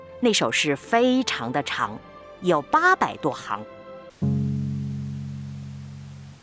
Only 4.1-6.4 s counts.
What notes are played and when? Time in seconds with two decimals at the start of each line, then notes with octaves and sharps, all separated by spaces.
4.22 F#2 C#3 G#3